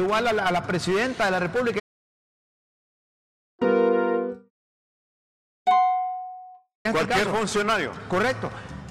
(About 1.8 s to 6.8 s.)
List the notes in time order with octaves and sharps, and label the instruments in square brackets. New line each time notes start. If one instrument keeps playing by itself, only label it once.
[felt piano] G3 B3 [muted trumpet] F4 [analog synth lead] A#4
[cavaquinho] F#5 C6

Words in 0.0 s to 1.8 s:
igual a la, presidenta de la República.